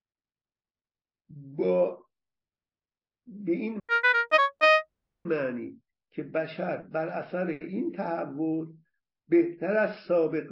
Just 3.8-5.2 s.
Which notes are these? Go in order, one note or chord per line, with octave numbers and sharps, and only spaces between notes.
A#4
B4
A#4
D#5
C#5
D#5